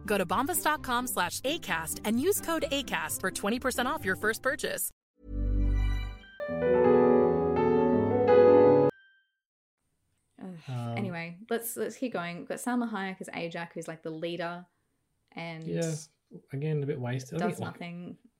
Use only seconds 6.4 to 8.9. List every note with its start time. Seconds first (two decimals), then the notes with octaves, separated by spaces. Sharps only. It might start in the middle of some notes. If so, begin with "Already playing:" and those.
Already playing: D5
6.48 E2
6.62 F#3 B4
6.74 A4
6.84 B2 G#4
7.02 C#4
7.21 E2
7.38 F#3
7.56 B2 A4
7.75 C#4
7.93 G#2
8.10 B3
8.28 F#3 G#4 B4
8.47 D4
8.64 C#3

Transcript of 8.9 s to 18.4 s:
Um, anyway, let's let's keep going. We've got Salma Hayek as Ajak, who's like the leader, and Yeah, again, a bit wasted. I does think, like, nothing.